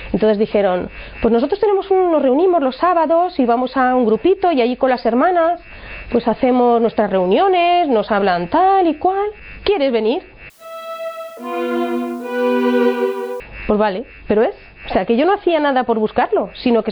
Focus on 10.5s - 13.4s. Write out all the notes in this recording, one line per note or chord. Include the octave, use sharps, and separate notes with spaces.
E5
B3 F4
B3 G4 B4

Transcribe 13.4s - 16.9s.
Pues vale, pero es o sea, que yo no hacía nada por buscarlo, sino que